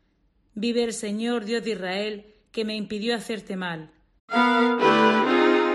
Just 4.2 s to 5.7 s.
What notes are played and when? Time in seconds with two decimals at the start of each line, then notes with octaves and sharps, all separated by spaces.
4.31 B3 A#4 F5
4.80 D3 A3 E4 G4 B4
5.25 C4 D#4 F4 G#4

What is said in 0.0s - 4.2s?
Vive el Señor, Dios de Israel, que me impidió hacerte mal.